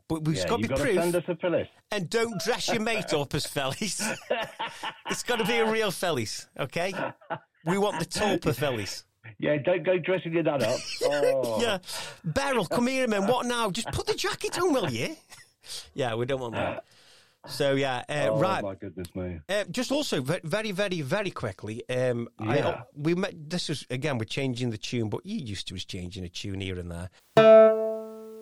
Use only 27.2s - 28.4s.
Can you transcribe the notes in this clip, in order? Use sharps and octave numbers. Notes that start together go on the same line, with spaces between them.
A3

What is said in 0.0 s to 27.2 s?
But we've yeah, got to be got to proof. send us a Phyllis. And don't dress your mate up as Phyllis. it's got to be a real Phyllis, okay? We want the Tulpa Phyllis. Yeah, don't go dressing your dad up. Oh. Yeah. Beryl, come here, man. What now? Just put the jacket on, will you? Yeah, we don't want that. So, yeah, uh, Oh, right. my goodness me. Uh, just also very, very, very quickly. Um, I, Yeah. we met. This is again. We're changing the tune, but you used to was changing a tune here and there.